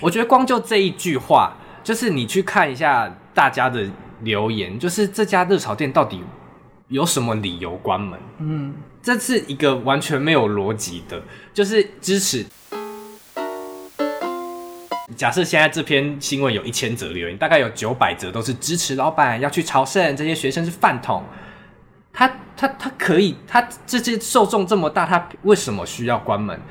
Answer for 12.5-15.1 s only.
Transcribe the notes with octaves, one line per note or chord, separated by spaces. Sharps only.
A3 G#4
D4 F#4 A#4 E5
D4 A4 C#5
C4 D#4 F4 F5
F5 B5